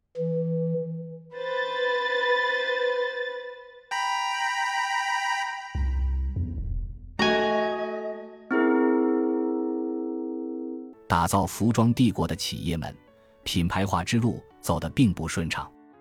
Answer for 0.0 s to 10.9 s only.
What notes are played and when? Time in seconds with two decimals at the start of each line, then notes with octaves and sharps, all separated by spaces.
0.17 E3
1.36 B4 C5 A6
3.91 G5 A#5 B5
5.75 C2
6.36 E2
6.58 D#1
7.19 A3 F#4 D#5 G#5 A#5
8.51 C4 E4 G#4 A#4